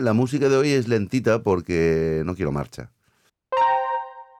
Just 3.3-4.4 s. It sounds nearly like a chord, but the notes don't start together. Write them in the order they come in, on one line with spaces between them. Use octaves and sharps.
C5 A#5 G5